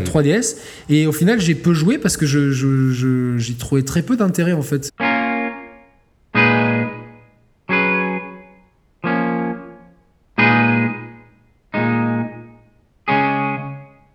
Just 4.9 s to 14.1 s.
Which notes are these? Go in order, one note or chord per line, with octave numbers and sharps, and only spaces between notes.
A#3 C#4 F4 A#4
A#2 G#3 D#4 G#4 B4
F#3 C#4 G#4 B4
F3 A#3 C#4
A#2 G#3 D#4 G#4 B4
A#2 G#3 D#4
C#3 G#3 C#4 G#4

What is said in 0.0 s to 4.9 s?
3DS. Et au final, j'ai peu joué parce que je, je, je- j'y trouvais très peu d'intérêt, en fait.